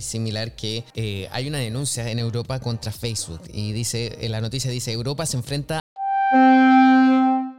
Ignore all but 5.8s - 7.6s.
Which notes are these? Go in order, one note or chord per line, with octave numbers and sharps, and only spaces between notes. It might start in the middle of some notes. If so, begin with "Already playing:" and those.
G5
C4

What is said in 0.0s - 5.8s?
similar que hay una denuncia en Europa contra Facebook y dice, la noticia dice Europa se enfrenta